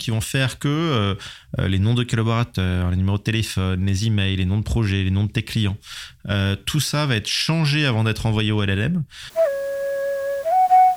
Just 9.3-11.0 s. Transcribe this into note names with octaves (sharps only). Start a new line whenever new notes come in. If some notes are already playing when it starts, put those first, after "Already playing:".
E5
C#5
E5
F#5
F#5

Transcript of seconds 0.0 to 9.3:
qui vont faire que euh, les noms de collaborateurs, les numéros de téléphone, les emails, les noms de projets, les noms de tes clients, tout ça va être changé avant d'être envoyé au LLM